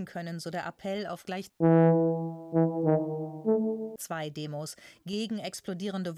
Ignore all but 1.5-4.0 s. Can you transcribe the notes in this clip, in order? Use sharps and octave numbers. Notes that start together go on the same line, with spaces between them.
E3
E3
D#3
A3